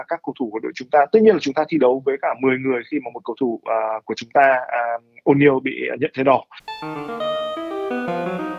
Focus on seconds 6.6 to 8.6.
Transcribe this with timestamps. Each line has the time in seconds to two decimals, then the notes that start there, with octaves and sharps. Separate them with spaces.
6.68 A5
6.82 D#3
6.95 D3
7.08 A#3
7.20 D#5
7.56 E4
7.71 G4
7.90 B3
8.07 F3
8.26 F#3
8.38 D#4